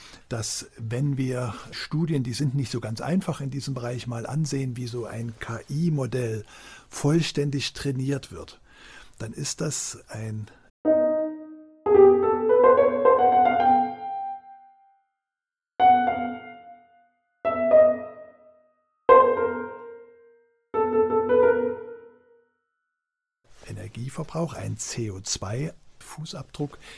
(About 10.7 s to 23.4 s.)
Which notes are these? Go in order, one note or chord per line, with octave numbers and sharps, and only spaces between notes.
D#4
G#4
G4
A4
B4
C5
C#5
C5
F#5
F#5
F5
G5
F#5
F5
E5
D#5
C5
A#4
A4
A4
A4
B4
A#4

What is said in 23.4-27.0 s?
Energieverbrauch, ein CO2 Fußabdruck